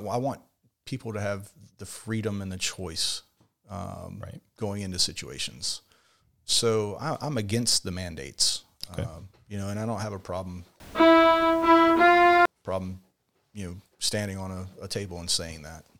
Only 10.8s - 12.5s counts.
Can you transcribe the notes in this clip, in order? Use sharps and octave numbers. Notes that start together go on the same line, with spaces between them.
E4
E4
F4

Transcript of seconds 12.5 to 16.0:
problem, you know, standing on a, a table and saying that.